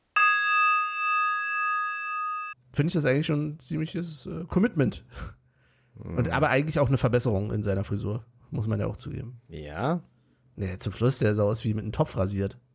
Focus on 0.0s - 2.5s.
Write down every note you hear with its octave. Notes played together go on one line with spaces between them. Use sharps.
D#6 G#6 E7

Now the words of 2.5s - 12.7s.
finde ich das eigentlich schon ein ziemliches äh, Commitment. Und aber eigentlich auch eine Verbesserung in seiner Frisur, muss man ja auch zugeben. ja? Nee, zum Schluss der sah aus wie mit einem Topf rasiert.